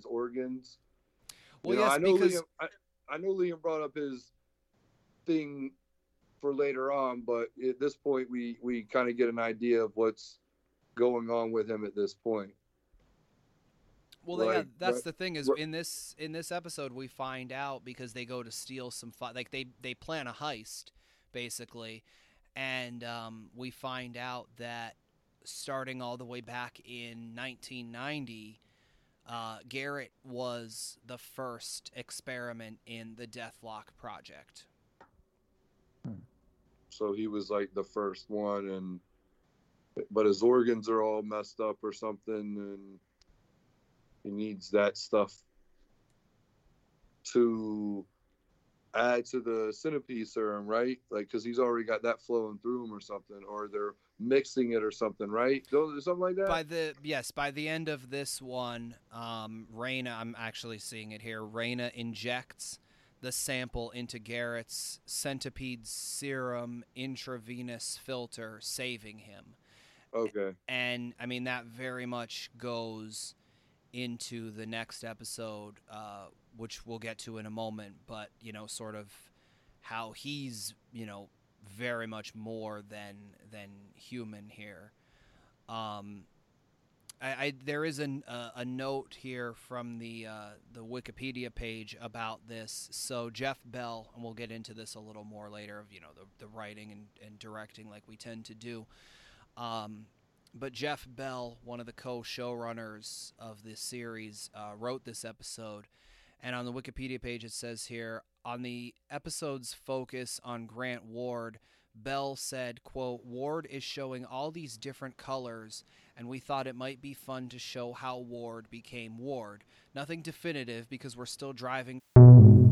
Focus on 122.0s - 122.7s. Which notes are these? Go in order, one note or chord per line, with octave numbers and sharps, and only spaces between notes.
B2
G#2